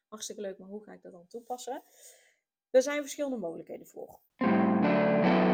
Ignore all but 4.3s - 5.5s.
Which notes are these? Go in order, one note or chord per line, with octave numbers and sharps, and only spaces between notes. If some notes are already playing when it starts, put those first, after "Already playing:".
A2 G3 C4
F#2 D3 A3 D4
F#2 F#3 B3 E4 A4